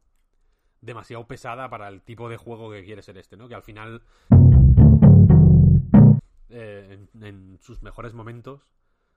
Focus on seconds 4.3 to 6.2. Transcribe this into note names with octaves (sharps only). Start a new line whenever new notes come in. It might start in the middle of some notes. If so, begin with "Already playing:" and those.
E1 F#2 C3 A#3
D#1 C2
D#2 A#2 D3 A3
G2 C#3 F3 G#3
F1 D#3 F#3
A#2 D3 G#3 A#3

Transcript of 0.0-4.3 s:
demasiado pesada para el tipo de juego que quiere ser este, ¿no? Que al final